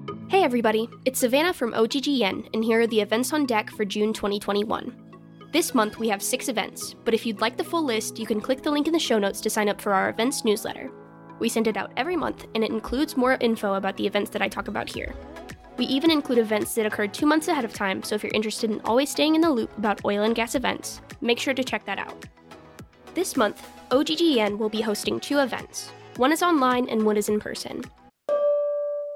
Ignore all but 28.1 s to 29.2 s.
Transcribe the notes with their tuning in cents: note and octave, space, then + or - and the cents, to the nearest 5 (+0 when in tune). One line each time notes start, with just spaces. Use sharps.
D5 -10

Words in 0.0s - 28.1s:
Hey, everybody. It's Savannah from OGGN, and here are the events on deck for June 2021. This month, we have six events, but if you'd like the full list, you can click the link in the show notes to sign up for our events newsletter. We send it out every month, and it includes more info about the events that I talk about here. We even include events that occurred two months ahead of time, so if you're interested in always staying in the loop about oil and gas events, make sure to check that out. This month, OGGN will be hosting two events. One is online and one is in person.